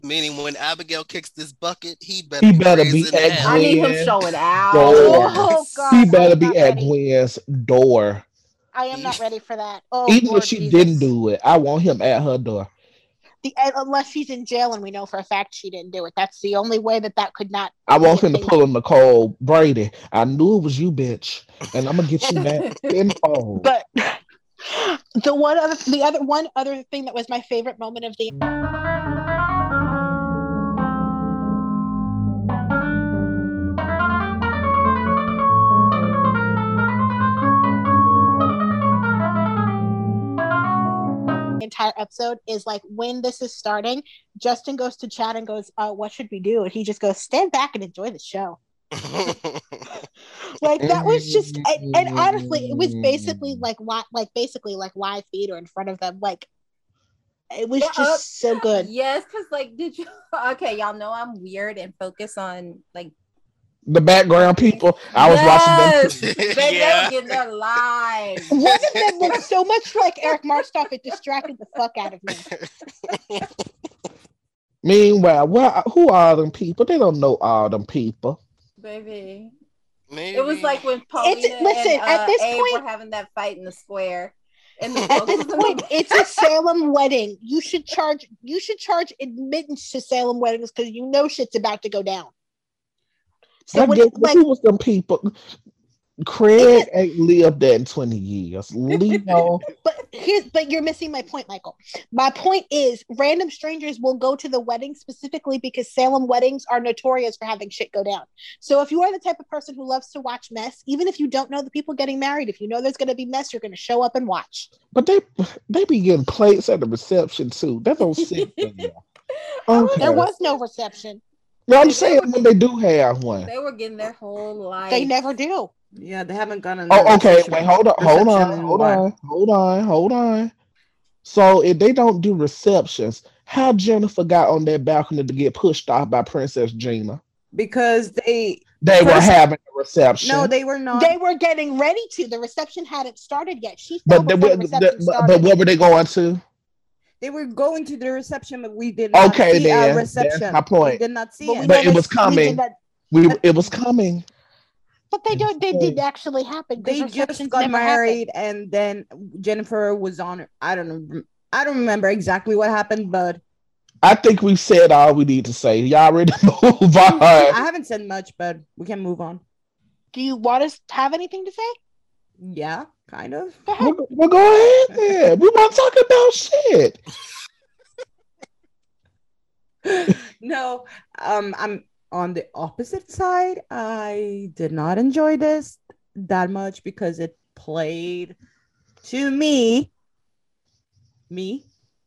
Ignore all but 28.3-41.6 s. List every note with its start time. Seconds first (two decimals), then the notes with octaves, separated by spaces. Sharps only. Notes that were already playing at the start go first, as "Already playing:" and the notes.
Already playing: C#3
28.41 G1 D4
28.62 F#2 D#4
28.73 D#4
28.84 E3 E4
28.95 D#4
29.06 C#3 D4
29.16 D#4
29.27 G1 E4
29.38 F4
29.49 F#2 F#4
29.60 D#4
29.70 E3 C#4
29.81 D4
29.87 C4
29.91 F3 C#4
30.13 D2
30.34 D3
30.56 G#3
30.77 F3 C4
30.99 D2
31.20 D3
31.42 G#3
31.63 E3
31.85 G#1
32.05 G#2
32.27 G3
32.49 E3 B3
32.70 G#1 C#4
32.81 D4
32.92 G#2
33.13 G3
33.34 F#3
33.56 F2
33.78 D3 D#4
33.88 E4
33.99 A3 F4
34.10 F4
34.20 F#3 G4
34.42 F2 A#4
34.53 D5
34.63 D3 C#5
34.74 C#5
34.85 A3 C5
34.96 B4
35.06 F3 C#5
35.17 D5
35.28 A#1 D5
35.39 C#5
35.49 A2
35.70 G#3
35.92 F3 D5
36.03 D5
36.13 A#1 C#5
36.24 C5
36.35 A2 A#4
36.57 G#3 A4
36.77 G#3 A#4
36.88 B4
36.99 G2 C5
37.10 B4
37.20 D#3 C5
37.37 C5
37.42 C#4 C#5
37.64 G#3 B4
37.85 G2 C#5
38.06 D#3
38.27 C#4
38.40 D#5
38.49 G#3 D5
38.60 D#5
38.71 A2 D5
38.81 C#5
38.92 F3 B4
39.03 A#4
39.14 A2 A4
39.20 E4
39.24 F4
39.34 G#3 E4
39.46 A4
39.56 A2 G#4
39.67 G4
39.78 F3
39.99 A2
40.21 C#4
40.38 B2 E4
40.51 F4
40.64 G#3 F#4
40.85 E4
41.07 C#4
41.28 B2 D#4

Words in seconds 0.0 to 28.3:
Meaning when Abigail kicks this bucket, he better He be better be raising at hell. I need him showing out. Oh, God, he better be at ready. Gwen's door. I am not ready for that. Oh, Even Lord if she Jesus. didn't do it, I want him at her door. The unless she's in jail and we know for a fact she didn't do it. That's the only way that that could not. I want him to Anything. pull a Nicole Brady. I knew it was you, bitch, and I'm gonna get you back tenfold. But the one other, the other one other thing that was my favorite moment of the